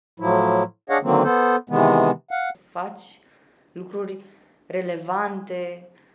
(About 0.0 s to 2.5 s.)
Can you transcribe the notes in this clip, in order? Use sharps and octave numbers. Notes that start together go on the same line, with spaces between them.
A2 F3 F#3 E4
D4 G#4 C#5 D#5 F5 F#5
D3 D#3 F#3 A#3 C4
B3 A4 C5
C3 D#3 E3 G#3 B3
F5 F#5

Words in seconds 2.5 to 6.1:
faci lucruri relevante,